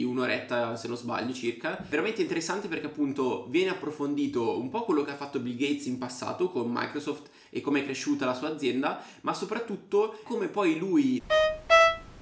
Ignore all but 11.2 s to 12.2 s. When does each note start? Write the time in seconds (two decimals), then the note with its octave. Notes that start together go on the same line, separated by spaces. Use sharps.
11.30 D#5
11.70 E5